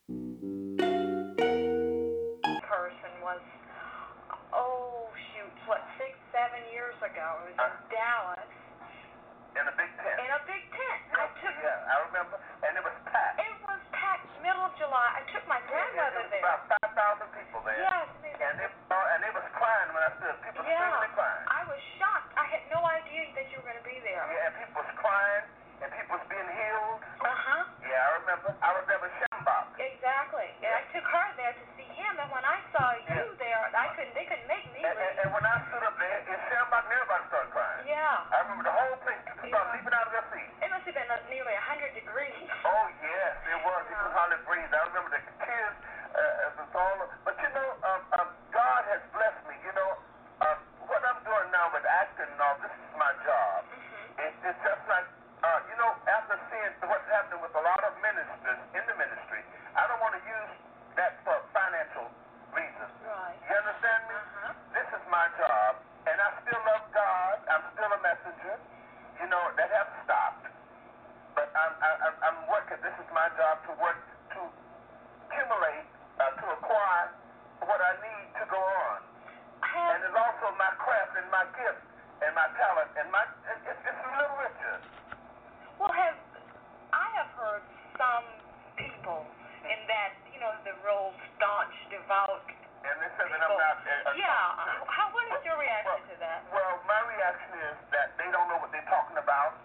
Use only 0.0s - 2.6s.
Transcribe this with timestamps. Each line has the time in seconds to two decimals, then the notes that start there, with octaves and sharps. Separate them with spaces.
0.08 B1
0.42 G2
0.79 F#4 F5
1.38 E2 A#4 F#5
2.44 D#2 G#5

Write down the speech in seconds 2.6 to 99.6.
was, oh shoot, what six, seven years ago. It was in Uh. Dallas In a big tent. in a big tent. I took. Yeah, I remember. And it was packed. It was packed, middle of July. I took my grandmother There there. was about 5,000 people there. Yes, they- And they, uh, and they was crying when I stood. People Yeah, screaming and crying. I was shocked. I had no idea that you were going to be there. Yeah, and people was crying, and people was being healed. Uh huh. Yeah, I remember. I was there with Schambach. Exactly. And I took her there to see him, and when I saw you Yeah. there, I couldn't. They couldn't make me And, and, leave. and when I stood up there, in Schambach, everybody started crying. Yeah. I remember the whole place, people started Yeah. leaping out of their seats. It must have been uh, nearly a hundred degrees. Oh, yes, it was. It Yeah. was hardly breathe. I remember the tears. Uh, it was all. But you know, um, um, God has blessed me. You know, um, what I'm doing now with acting and all, this is my job. Mhm. It, it's just like, uh, you know, after seeing what's happening with a lot of ministers in the ministry, I don't want to use that for financial reasons. Right. You understand me? Uh-huh. This is my job, and I still love God. I'm still a messenger. You know, that has stopped. But I'm, I, I'm, I'm working. This is my job to work, to accumulate, uh, to acquire what I need to go on. Have, And it's also my craft and my gift and my talent and my, it, it's, it's a little richer. well, have I have heard some people in that you know the real staunch, devout. And they say that I'm not. Uh, Yeah. How? What is your reaction to that? Well, my reaction is that they don't know what they're talking about.